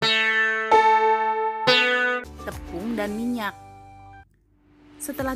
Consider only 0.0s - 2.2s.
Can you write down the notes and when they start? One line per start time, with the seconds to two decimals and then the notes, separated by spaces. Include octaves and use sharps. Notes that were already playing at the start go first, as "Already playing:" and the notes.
0.02 A3
0.71 A4
1.67 B3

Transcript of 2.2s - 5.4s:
tepung, dan minyak. Setelah